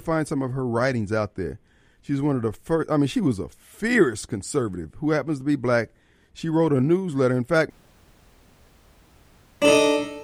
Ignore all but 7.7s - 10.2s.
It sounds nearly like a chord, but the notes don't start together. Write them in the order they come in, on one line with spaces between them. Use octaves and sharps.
D4 A4 D#4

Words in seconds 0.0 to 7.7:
find some of her writings out there. She's one of the first. I mean, she was a fierce conservative who happens to be black. She wrote a newsletter. In fact,